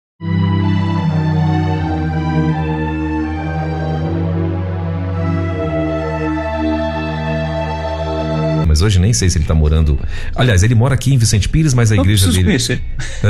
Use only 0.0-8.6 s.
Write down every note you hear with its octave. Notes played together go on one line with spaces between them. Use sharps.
G2 E3 B5
A5
F#2 D#3
F#5
E2 D#3 G5
B5
D#2 D#3 A5
E2 D#3 G5
F#2 E3
F#2 E3
E5
D#2 D#3
A5